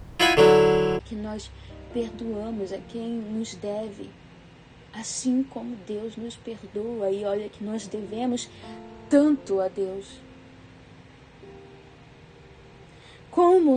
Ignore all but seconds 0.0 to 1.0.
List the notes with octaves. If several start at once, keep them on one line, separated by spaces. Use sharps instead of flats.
E4 F4 D#5 F#5 G#5 B5
D3 F#3 E4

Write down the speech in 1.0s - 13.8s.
que nós perdoamos a quem nos deve, assim como Deus nos perdoa. E olha que nós devemos tanto a Deus. Como